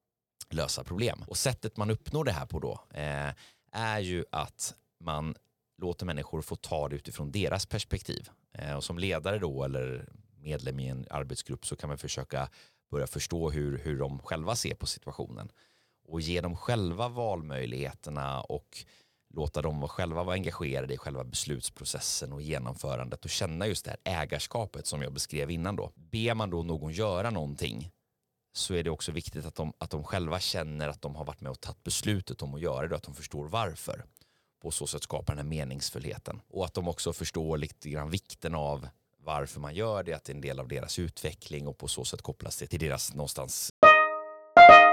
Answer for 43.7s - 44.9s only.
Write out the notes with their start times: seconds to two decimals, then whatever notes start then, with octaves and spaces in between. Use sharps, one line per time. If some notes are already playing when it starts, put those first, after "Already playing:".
43.83 D#5
44.57 F5
44.69 D#5